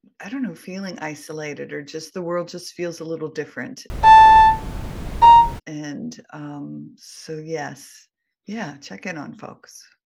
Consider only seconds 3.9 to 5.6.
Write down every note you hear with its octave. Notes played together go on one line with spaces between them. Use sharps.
A5
A#5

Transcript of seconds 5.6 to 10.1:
And um, so, yes, yeah, check in on folks.